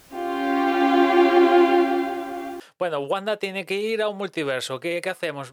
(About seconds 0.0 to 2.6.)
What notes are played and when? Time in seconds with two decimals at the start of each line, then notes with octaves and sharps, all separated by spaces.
0.13 C#4 F4 G4 F5